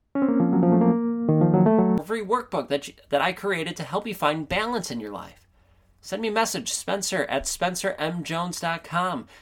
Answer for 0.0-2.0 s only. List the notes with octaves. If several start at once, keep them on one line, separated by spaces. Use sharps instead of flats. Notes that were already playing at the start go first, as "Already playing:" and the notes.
C#4
C4
A#3
F3
F#3
F3
A3
A#3
D#3
F3
F#3
A3
F#3